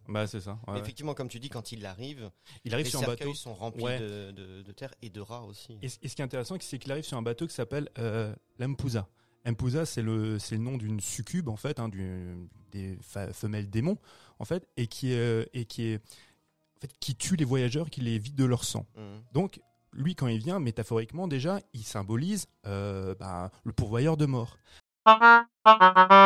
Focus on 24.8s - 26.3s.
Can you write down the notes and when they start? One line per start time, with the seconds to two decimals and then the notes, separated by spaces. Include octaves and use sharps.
25.07 A3
25.22 A#3
25.66 A3
25.81 F#3
25.96 F#3
26.11 G3